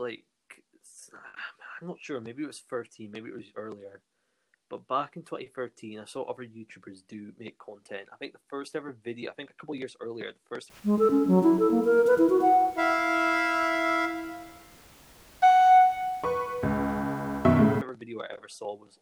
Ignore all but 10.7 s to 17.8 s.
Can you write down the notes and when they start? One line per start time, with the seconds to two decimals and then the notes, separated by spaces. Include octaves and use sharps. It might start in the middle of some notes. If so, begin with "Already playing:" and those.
10.85 G#3
10.99 A4
11.11 C#4
11.27 F#3
11.43 E4
11.59 A4
11.71 A#3
11.85 A#4
12.07 B4
12.18 E4
12.30 F#4
12.42 F#5
12.77 E4 E5 F5
15.43 F#5
16.24 B4 C#6
16.63 C#2
17.45 F#2 B2 D#3 E5 C#6
17.59 A2 C#3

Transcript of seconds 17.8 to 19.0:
ever video I ever saw was